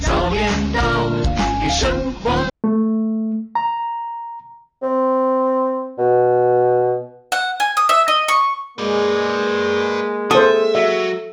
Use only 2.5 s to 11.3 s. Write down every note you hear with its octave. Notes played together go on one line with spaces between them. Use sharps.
A3
A#5
C4
B2
F#5
G#5
D#6
E5
D#5
C#6
G#3 A#3 B4 D5
A4 C5 E5 D#6
F#3 E5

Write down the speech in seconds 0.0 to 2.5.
点到，给生活